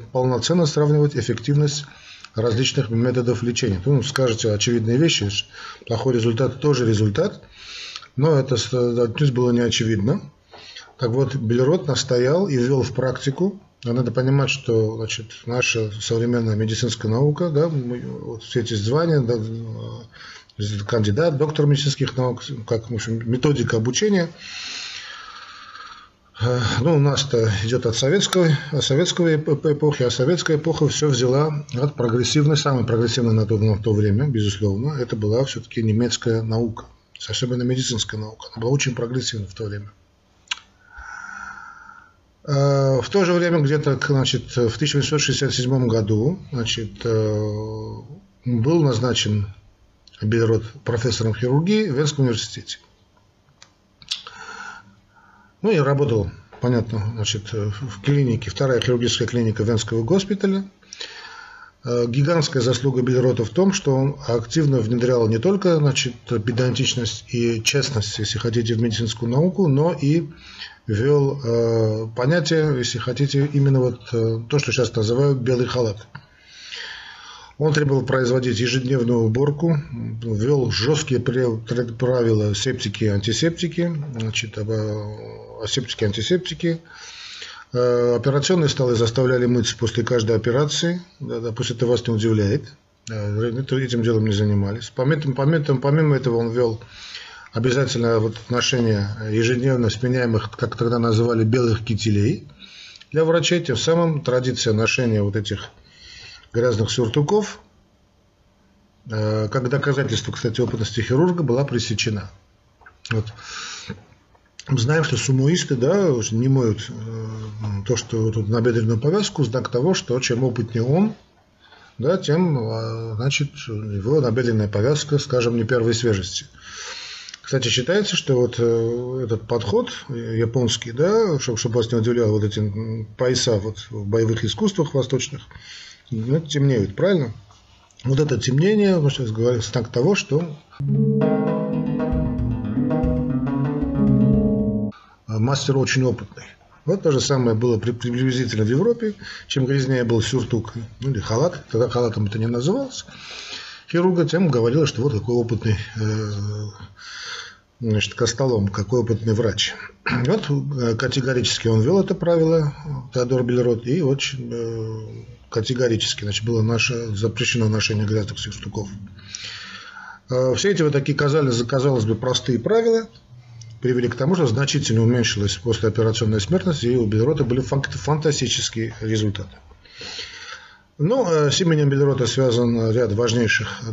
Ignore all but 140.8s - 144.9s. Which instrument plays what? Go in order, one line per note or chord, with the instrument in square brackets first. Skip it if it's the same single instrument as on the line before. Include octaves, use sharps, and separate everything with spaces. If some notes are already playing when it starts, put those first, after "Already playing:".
Already playing: [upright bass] C#3
[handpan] G#3
A3
[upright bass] D#3 [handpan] C4
[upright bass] E3
[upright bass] D#3 [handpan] B3
[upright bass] D3
D#3
D#3
A#2
A#2
A2
G#2
[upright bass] D3 [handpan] B3
[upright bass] D#3
D#3
D3
C3
C#3
D3
[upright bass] D#3 [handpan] C#4
[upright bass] C#3 [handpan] G#3
[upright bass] C3
[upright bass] B2 [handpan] A3
[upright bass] B2 [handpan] A#3
[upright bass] A2